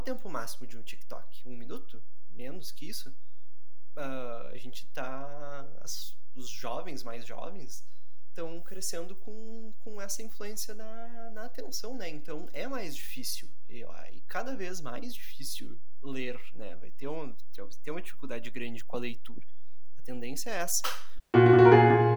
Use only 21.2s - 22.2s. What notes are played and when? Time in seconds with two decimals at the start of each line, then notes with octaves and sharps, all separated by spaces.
21.34 A#2 F#4
21.46 F#4
21.53 A#2
21.59 F#4
21.65 A#4
21.72 A#2 G#4
21.90 A#2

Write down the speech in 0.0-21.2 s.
o tempo máximo de um TikTok? Um minuto? Menos que isso? Uh, a gente tá. As, os jovens, mais jovens, estão crescendo com, com essa influência na, na atenção, né? Então é mais difícil. E, e cada vez mais difícil ler, né? Vai ter, um, ter uma dificuldade grande com a leitura. A tendência é essa.